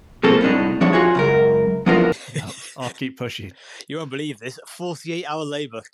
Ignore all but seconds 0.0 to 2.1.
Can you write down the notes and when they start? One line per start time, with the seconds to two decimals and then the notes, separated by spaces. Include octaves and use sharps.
0.23 B2 F3 A#3 C4 A4
0.41 C2 A2 D4 D#4
0.81 F3 D4 C#5 E5
0.93 F4 F#4 G#4 C#5
1.15 C#2 F#2 A#4
1.86 F3 B3 D4 E4 F4 A#4